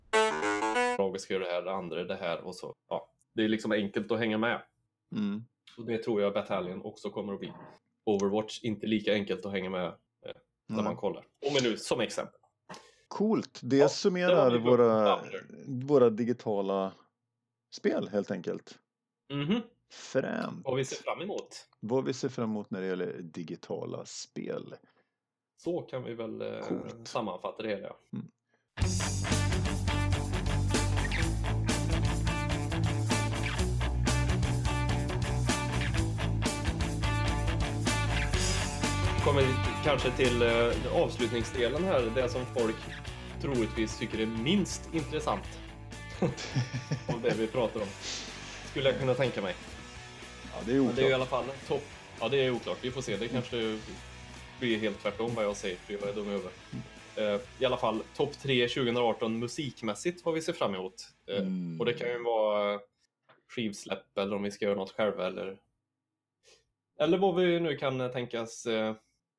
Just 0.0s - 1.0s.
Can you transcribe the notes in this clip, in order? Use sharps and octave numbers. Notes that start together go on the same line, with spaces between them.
A3
D#2
G#2
A2
B3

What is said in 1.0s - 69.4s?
laget ska göra det här, det andra det här och så. Ja, det är liksom enkelt att hänga med. Mm. Och det tror jag Battalion också kommer att bli. Overwatch, inte lika enkelt att hänga med eh, när mm. man kollar. Om vi nu som exempel. Coolt, det ja, summerar det våra, våra digitala spel helt enkelt. Mm -hmm. Främt. Vad vi ser fram emot. Vad vi ser fram emot när det gäller digitala spel. Så kan vi väl eh, Coolt. sammanfatta det hela. Mm. kommer kanske till eh, avslutningsdelen här, det som folk troligtvis tycker är minst intressant. Av det vi pratar om. Skulle jag kunna tänka mig. Ja, det är oklart. Men det är i alla fall topp. Ja, det är oklart. Vi får se. Det kanske blir helt tvärtom vad jag säger, för jag är dum i huvudet. Uh, I alla fall, topp 3 2018 musikmässigt vad vi ser fram emot. Uh, mm. Och det kan ju vara skivsläpp eller om vi ska göra något själva eller, eller vad vi nu kan tänkas uh,